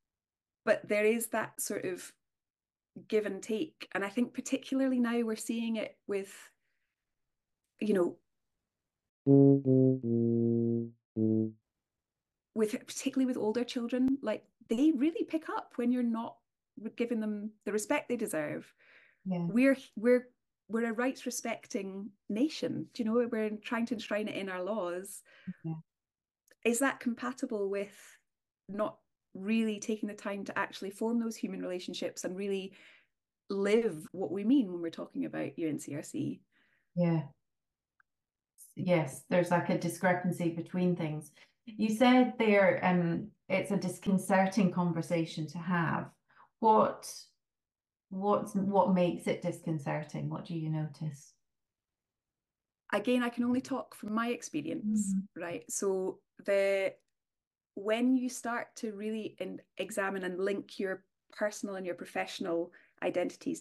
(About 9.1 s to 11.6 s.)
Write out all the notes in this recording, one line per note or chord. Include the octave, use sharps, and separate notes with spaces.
C#3
C3
A#2
A2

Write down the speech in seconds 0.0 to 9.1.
But there is that sort of give and take and i think particularly now we're seeing it with you know